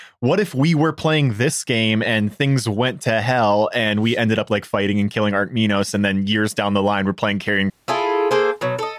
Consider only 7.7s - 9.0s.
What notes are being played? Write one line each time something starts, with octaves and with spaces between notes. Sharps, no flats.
E4 F4 G#4 A4
A#3 G#4 A4 C5
B2 F#3
A4 D#5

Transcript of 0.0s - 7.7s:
what if we were playing this game and things went to hell and we ended up like fighting and killing Arkminos, and then years down the line we're playing Carrion